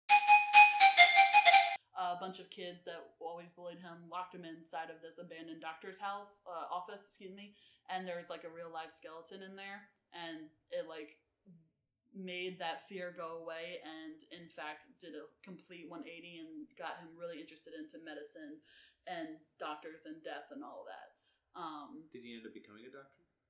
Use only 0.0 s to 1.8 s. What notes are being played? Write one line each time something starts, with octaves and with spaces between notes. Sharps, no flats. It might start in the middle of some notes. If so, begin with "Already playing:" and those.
G#5
G#5
G#5
G5
F5
G5
G#5
F5
G5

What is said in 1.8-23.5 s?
a bunch of kids that always bullied him locked him inside of this abandoned doctor's house uh, office. Excuse me, and there was like a real life skeleton in there, and it like made that fear go away and in fact did a complete 180 and got him really interested into medicine and doctors and death and all that um, Did he end up becoming a doctor?